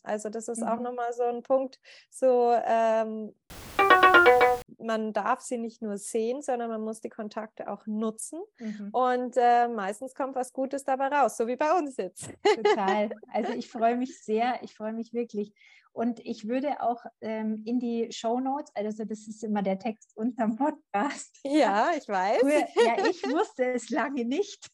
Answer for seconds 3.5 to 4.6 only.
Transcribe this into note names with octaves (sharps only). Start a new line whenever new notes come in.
G4
F#4
F#4
F4
B3
B3